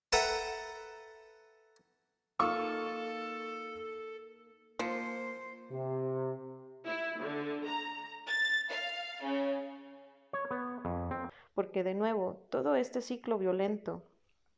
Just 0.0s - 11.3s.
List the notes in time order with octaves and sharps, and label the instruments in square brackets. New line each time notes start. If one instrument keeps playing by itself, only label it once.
[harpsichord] A4 B4 E5 F#5 G5 A#5
[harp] A#3 D#4 A#4 [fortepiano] F4 C#6 E6 [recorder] A4
[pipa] F3 [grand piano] A#3 C#7 [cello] C5
[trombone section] C3
[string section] E4
D3
A#5
A6
F5
C#3
[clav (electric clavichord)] C#5
B3
F2
C4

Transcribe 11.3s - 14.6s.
porque de nuevo, todo este ciclo violento